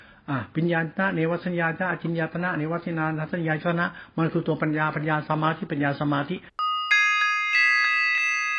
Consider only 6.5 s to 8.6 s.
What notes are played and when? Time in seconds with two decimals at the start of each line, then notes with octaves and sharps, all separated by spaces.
6.59 D#6
6.91 G#6 C7 D#7
7.21 G#6
7.53 B6 E7
7.84 G#6
8.15 B6 E7